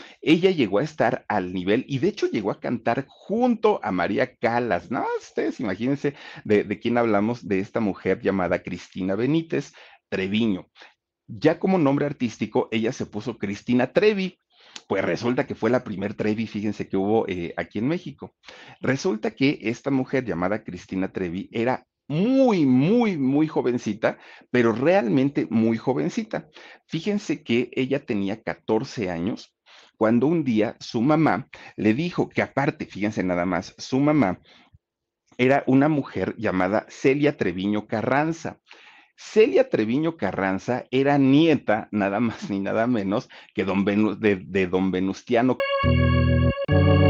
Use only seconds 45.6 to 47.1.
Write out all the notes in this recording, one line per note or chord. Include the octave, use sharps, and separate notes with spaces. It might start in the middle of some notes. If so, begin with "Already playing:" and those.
Already playing: C#5
E2 B2
F#2 D3 C#5